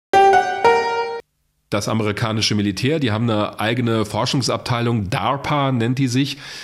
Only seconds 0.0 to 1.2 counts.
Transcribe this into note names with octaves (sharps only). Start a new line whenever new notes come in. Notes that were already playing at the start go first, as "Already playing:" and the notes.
G4
F#5
A#4